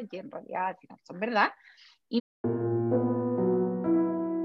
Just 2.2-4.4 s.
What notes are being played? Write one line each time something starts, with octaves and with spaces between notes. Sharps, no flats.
A#2
B3
F#3
E4